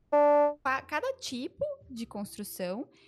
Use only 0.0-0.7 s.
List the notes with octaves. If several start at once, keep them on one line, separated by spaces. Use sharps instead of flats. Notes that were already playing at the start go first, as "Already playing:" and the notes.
D4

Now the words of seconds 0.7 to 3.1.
cada tipo de construção